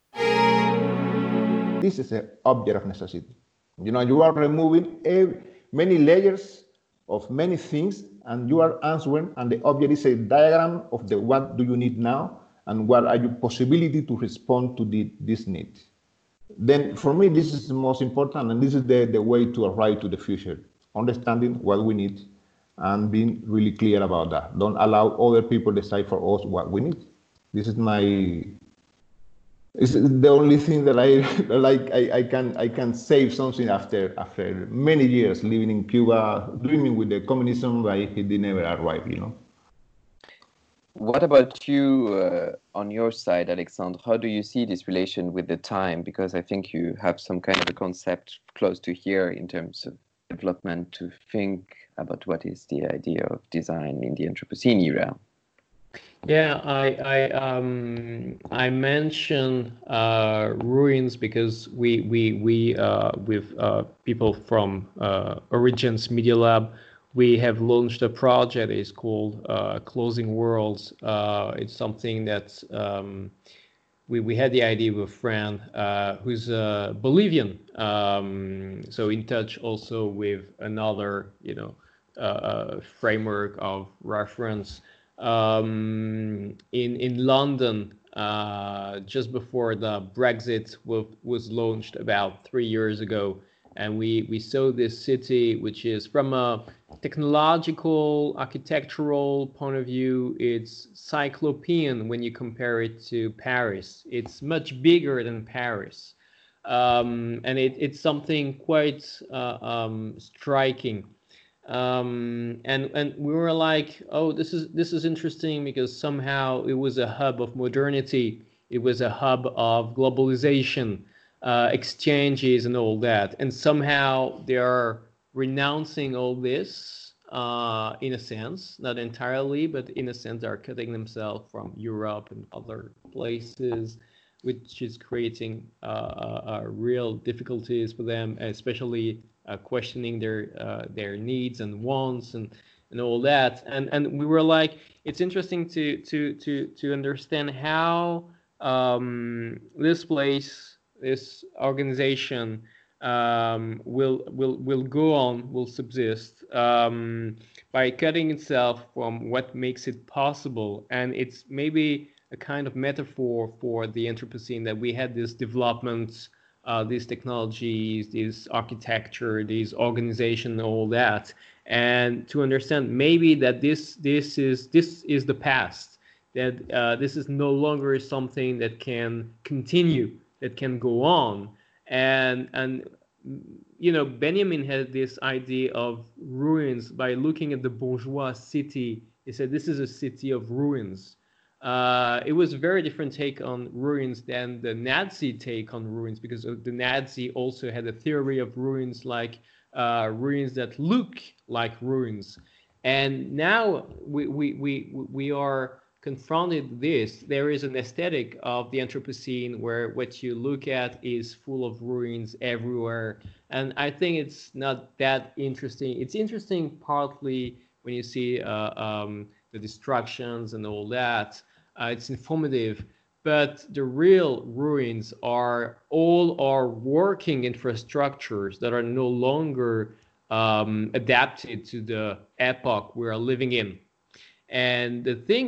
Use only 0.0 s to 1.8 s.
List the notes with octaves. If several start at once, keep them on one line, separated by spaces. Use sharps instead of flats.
B2 F#3 A3 C#4 G#4 A#4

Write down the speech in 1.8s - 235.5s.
"This is an object of necessity. You know, you are removing every, many layers of many things, and you are answering, and the object is a diagram of the what do you need now, and what are your possibility to respond to the, this need. Then for me, this is the most important, and this is the, the way to arrive to the future, understanding what we need and being really clear about that. Don't allow other people decide for us what we need. This is my it's the only thing that I like I, I can I can save something after after many years living in Cuba, dreaming with the communism, but it never arrive, you know. What about you uh, on your side, Alexandre? How do you see this relation with the time? Because I think you have some kind of a concept close to here in terms of development to think about what is the idea of design in the Anthropocene era. Yeah, I I um I mention uh, ruins because we we we uh, with uh, people from uh, Origens Media Lab we have launched a project. It's called uh, Closing Worlds. Uh, it's something that um, we, we had the idea with a friend uh, who's a Bolivian. Um, so in touch also with another, you know, uh, uh, framework of reference. Um, in in London, uh, just before the Brexit was, was launched about three years ago, and we we saw this city which is from a technological architectural point of view it's cyclopean when you compare it to paris. It's much bigger than paris. Um, and it, it's something quite uh, um, striking. Um, and and we were like oh this is this is interesting because somehow it was a hub of modernity. It was a hub of globalization uh, exchanges and all that. And somehow there are renouncing all this uh, in a sense, not entirely, but in a sense, are cutting themselves from Europe and other places, which is creating uh, uh, uh real difficulties for them, especially uh, questioning their their needs and wants and and all that. And and we were like, it's interesting to to to to understand how um, this place this organization um, will will will go on, will subsist um, by cutting itself from what makes it possible, and it's maybe a kind of metaphor for the Anthropocene that we had these developments, uh, these technologies, this architecture, these organization, all that, and to understand maybe that this this is this is the past, that uh, this is no longer something that can continue that can go on and and you know benjamin had this idea of ruins by looking at the bourgeois city. He said this is a city of ruins. Uh, it was a very different take on ruins than the nazi take on ruins because the nazi also had a theory of ruins like uh, ruins that look like ruins. And now we we we, we are confronted this, there is an aesthetic of the Anthropocene where what you look at is full of ruins everywhere. And I think it's not that interesting. It's interesting partly when you see uh, um, the destructions and all that. Uh, it's informative. But the real ruins are all our working infrastructures that are no longer um, adapted to the epoch we are living in. And the thing